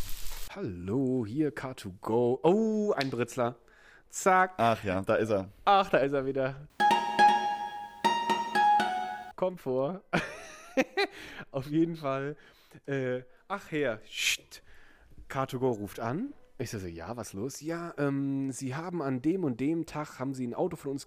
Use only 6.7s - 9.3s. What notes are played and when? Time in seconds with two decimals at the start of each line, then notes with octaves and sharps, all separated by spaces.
6.80 G#5
6.91 A#5
7.19 G#5
7.28 A#5
8.04 A#5
8.29 A#5
8.55 G#5
8.80 F#5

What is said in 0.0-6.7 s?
Hallo, hier Car2Go. Oh, ein Britzler. Zack. Ach ja, da ist er. Ach, da ist er wieder.